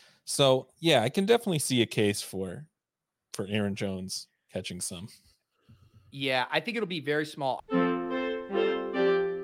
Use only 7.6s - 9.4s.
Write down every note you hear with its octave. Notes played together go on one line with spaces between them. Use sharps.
F3 C4 A4
C4 A4 C5
G3 C4 F4 A4 C5
F3 C4 G4 D5